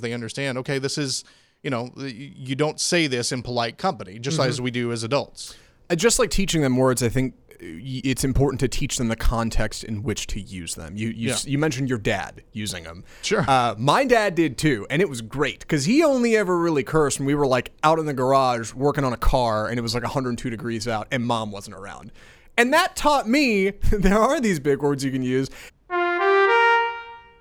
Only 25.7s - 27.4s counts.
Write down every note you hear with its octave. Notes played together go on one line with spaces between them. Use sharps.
F4
G4
A#4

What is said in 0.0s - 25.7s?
they understand, okay, this is, you know, you don't say this in polite company, just as we do as adults. Uh, just like teaching them words, I think it's important to teach them the context in which to use them. You you, Yeah. you mentioned your dad using them. Sure. Uh, my dad did too, and it was great because he only ever really cursed when we were like out in the garage working on a car, and it was like 102 degrees out, and mom wasn't around. And that taught me there are these big words you can use,